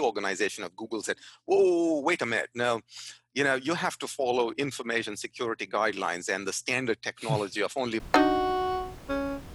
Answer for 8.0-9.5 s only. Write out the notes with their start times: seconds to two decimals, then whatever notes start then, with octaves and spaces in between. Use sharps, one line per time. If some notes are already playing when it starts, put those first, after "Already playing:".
8.14 D4 D#4 F#4
9.09 C#4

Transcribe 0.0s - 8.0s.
organization of Google said, "Whoa, wait a minute, no, you know, you have to follow information security guidelines and the standard technology of only